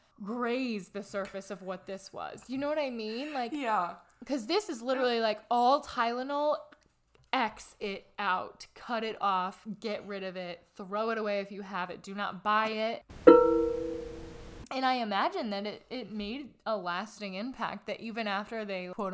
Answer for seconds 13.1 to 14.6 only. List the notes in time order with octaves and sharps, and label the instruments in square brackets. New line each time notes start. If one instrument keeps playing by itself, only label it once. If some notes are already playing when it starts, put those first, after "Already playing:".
[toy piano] E4 A#4 B4